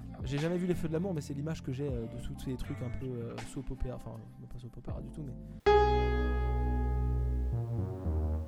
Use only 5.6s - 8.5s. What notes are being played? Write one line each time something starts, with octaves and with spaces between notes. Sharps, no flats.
B1 G#4
A#2
F#2
D#2